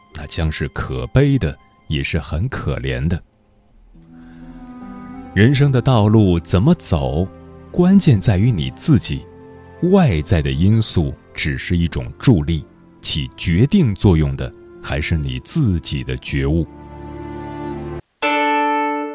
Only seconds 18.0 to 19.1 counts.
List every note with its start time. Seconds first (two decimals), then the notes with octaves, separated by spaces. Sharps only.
18.22 D4 A4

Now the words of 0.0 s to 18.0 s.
那将是可悲的，也是很可怜的。人生的道路怎么走，关键在于你自己。外在的因素只是一种助力，起决定作用的还是你自己的觉悟。